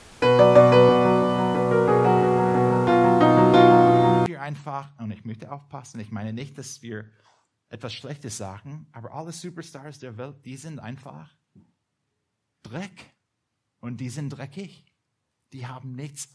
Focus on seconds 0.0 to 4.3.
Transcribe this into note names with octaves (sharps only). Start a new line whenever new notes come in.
B2 B4
F#3 D5
B2 D5
F#3 B4
B2
F#3
B2
F#3
B2 B4
F#3 A#4
B2 G#4
F#3 F#4
B2
F#3
B2
F#3
B2 F4
F#3
B2 D#4
F#3
B2 F4
F#3
B2
F#3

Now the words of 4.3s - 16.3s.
wir einfach, und ich möchte aufpassen, ich meine nicht, dass wir etwas Schlechtes sagen, aber alle Superstars der Welt, die sind einfach Dreck. Und die sind dreckig. Die haben nichts